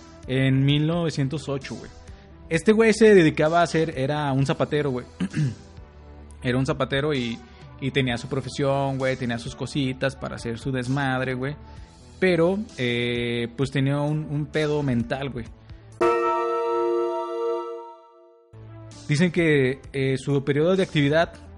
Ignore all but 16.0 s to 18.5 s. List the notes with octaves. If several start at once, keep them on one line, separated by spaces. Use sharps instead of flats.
F4 A#4 E5 A#5 D6 E6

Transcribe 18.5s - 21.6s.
Dicen que eh, su periodo de actividad